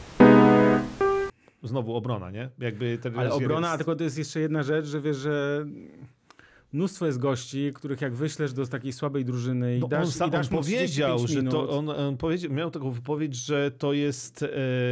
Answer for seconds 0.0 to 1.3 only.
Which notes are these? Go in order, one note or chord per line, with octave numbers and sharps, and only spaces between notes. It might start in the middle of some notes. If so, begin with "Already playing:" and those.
C3 G#3 B3 D#4
G4